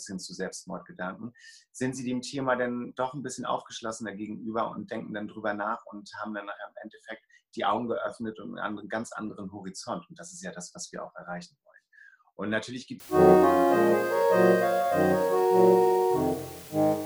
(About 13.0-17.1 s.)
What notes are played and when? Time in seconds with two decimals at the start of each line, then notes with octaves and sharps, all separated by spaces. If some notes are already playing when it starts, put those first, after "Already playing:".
13.11 F2 D#3 F#3 D#4 F#4
13.41 C#4 F4
13.71 A#2 F3 G#3 C5 D#5
13.91 G#4 C5
14.11 A#4 C#5
14.31 A#2 F#3 C5 D#5
14.62 C#5 F5
14.84 C#5
14.91 F#2 D#3 F#3 C5 D#5
15.10 A#4 C#5
15.31 F#4 A#4
15.51 A#2 F#3
16.11 F2 C3 D#3
16.71 G#2 D#3 G#3